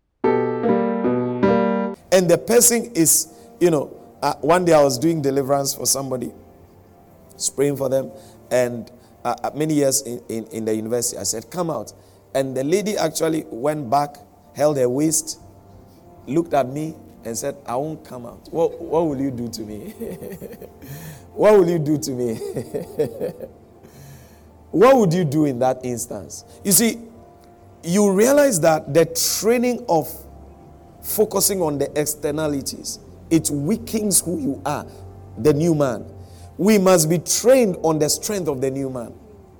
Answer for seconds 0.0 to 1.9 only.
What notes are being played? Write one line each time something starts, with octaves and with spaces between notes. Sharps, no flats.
B2 G4 A4
A#3
G3
B2
G3
A#3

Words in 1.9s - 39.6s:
and the person is, you know, uh, one day I was doing deliverance for somebody, praying for them, and uh, uh, many years in, in, in the university, I said, Come out. And the lady actually went back, held her waist, looked at me, and said, I won't come out. What, what will you do to me? what will you do to me? what would you do in that instance? You see, you realize that the training of focusing on the externalities, it weakens who you are, the new man. We must be trained on the strength of the new man.